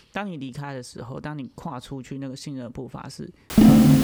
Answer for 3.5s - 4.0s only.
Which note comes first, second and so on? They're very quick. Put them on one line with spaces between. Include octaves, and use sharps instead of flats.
A3 D4 C4 D3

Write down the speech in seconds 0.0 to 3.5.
当你离开的时候，当你跨出去那个信任的步伐，是